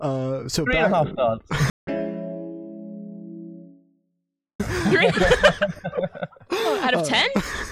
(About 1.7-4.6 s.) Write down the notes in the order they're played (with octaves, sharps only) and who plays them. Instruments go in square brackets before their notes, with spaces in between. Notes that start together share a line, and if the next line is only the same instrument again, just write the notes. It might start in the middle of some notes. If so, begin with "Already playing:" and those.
[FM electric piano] F3 G#3 C#4 E4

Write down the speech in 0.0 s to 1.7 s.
uh, so Three and a half stars.